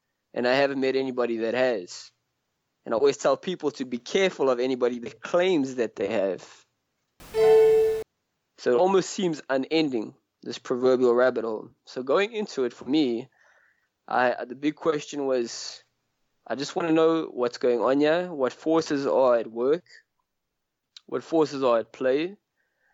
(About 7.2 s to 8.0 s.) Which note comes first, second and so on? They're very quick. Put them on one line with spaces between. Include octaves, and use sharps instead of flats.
A4 E5 C6 F#5 A5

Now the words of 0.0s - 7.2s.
and I haven't met anybody that has. And I always tell people to be careful of anybody that claims that they have.